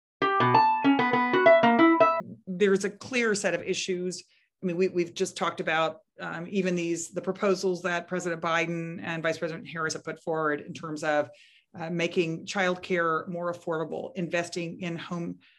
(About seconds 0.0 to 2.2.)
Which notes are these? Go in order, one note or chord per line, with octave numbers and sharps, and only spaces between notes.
G4
B2
A5
C#4
B3
B3
F#4
E5
A#3
E4
E5